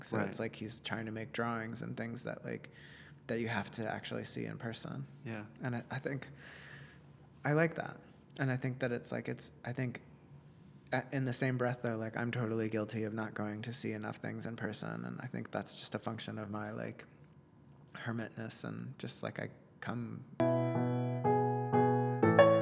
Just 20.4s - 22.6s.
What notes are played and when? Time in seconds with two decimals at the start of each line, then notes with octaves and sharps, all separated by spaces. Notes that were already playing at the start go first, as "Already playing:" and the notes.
Already playing: B2 E4
20.75 B2
21.24 B2 G#4
21.73 B2 G#4
22.22 A2 E3 A4
22.39 C#5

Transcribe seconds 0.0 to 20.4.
So Right. it's like he's trying to make drawings and things that like that you have to actually see in person. Yeah. And I, I think I like that. And I think that it's like it's I think in the same breath though like I'm totally guilty of not going to see enough things in person and I think that's just a function of my like hermitness and just like I come